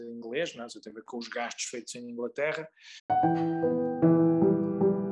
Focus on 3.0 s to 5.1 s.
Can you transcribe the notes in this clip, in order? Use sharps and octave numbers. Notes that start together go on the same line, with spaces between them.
F#5
E3 G5
B3
E3
G3
G3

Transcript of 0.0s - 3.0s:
inglês, não é? tem a ver com os gastos feitos em Inglaterra,